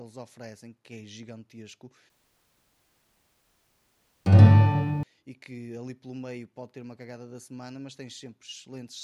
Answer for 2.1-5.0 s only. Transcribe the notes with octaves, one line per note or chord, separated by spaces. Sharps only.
G2
A2
D3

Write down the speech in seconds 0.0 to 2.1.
eles oferecem, que é gigantesco